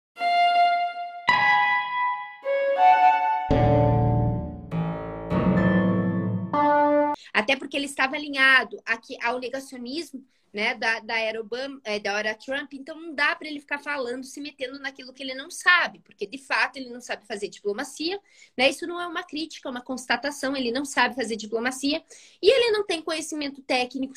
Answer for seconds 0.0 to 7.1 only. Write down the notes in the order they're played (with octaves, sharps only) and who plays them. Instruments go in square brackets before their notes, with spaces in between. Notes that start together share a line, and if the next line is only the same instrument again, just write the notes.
[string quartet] F5
[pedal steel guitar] G#5 B5
[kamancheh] C#5
F#5 A5
[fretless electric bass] D#1 A#1 D3 C#4
[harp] A1
F1 B1 F#3 A3 E4
A2 E4 C6 A6
[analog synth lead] D4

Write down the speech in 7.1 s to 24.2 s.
até porque ele estava alinhado aqui ao negacionismo né, da, da era Obama, é, da era Trump, então não dá para ele ficar falando, se metendo naquilo que ele não sabe, porque de fato ele não sabe fazer diplomacia, né? Isso não é uma crítica, é uma constatação, ele não sabe fazer diplomacia e ele não tem conhecimento técnico